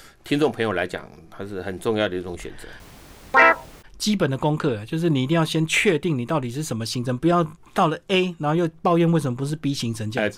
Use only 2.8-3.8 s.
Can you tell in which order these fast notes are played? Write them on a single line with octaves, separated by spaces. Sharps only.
C4 A#4 E5 E4